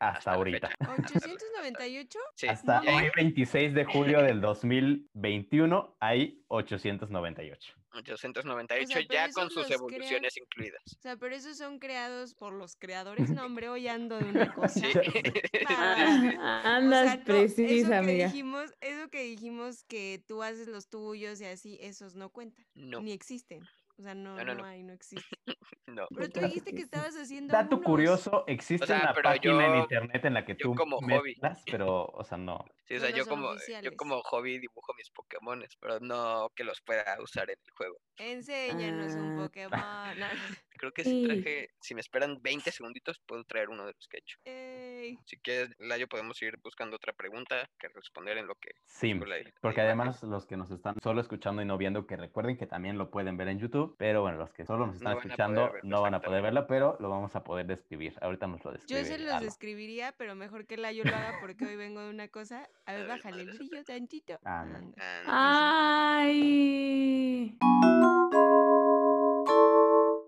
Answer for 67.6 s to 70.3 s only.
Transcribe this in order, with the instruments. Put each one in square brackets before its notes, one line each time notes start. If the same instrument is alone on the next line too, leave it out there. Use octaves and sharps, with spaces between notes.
[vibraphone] F#3 B3 D4 G#5 C#6
B3 E4 F#4 E5
F4 F#5 C6
C#4 G#4 D#5 F5 B5 C6
E4 A4 D5 A5 C6 C#6